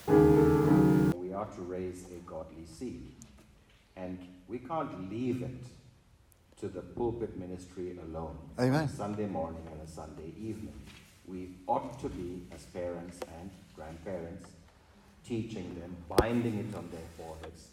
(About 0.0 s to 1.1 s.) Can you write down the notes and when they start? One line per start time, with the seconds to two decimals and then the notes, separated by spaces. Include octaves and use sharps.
0.08 E1 D#2 C#3 G#4
0.36 A4
0.65 D#2 C#3 F#3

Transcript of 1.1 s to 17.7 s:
we are to raise a godly seed. And we can't leave it to the pulpit ministry alone. Amen. A Sunday morning and a Sunday evening. We ought to be, as parents and grandparents, teaching them, binding it on their foreheads,